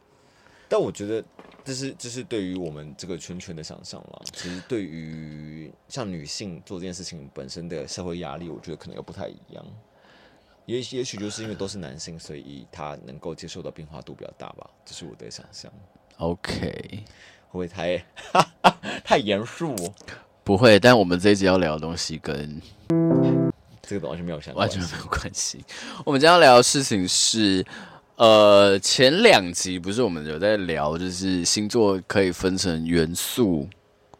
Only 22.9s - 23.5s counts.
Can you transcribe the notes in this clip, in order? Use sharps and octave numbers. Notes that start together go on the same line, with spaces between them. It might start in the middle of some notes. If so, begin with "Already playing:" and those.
Already playing: E3
C3